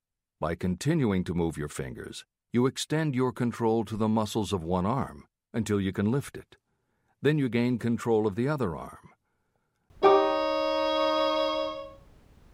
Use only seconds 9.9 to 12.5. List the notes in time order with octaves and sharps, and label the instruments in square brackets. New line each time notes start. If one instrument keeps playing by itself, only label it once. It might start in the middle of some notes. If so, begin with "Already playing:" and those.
[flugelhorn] D#4 [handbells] G4 G5 D6 [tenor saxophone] C#5